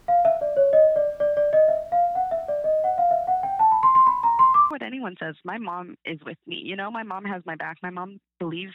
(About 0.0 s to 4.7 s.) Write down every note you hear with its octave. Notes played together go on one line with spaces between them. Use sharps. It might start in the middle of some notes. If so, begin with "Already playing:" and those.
F5
E5
D5
C#5
D#5
D5
D5
D5
D#5
E5
F5
F#5
E5
D5
D#5
F#5
F5
E5
F#5
G5
A5
B5
C6
C6
B5
A#5
C6
D6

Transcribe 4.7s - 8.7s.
what anyone says. My mom is with me. You know, my mom has my back. My mom believes